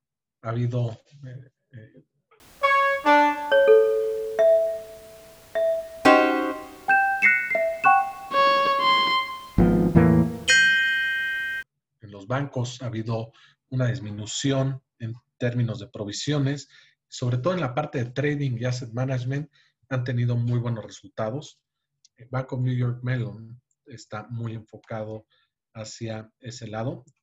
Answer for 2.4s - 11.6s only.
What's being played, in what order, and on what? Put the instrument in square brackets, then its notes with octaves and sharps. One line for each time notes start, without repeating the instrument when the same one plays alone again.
[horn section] C#5
D4
[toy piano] C#5
A4
E5
E5
[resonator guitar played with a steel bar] C#4 D#4 F#4 G4 C5
[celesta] G5 G6 E7
F#6 A#6 C7 C#7 E7
E5 C7
F#5 G5 C#6 F#6 E7
[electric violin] C#5
C6
[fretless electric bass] G#1 F3 B3
E2 A2 E3 A#3
[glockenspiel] G6 A#6 C7 D#7 F#7 G7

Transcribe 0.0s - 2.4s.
ha habido eh,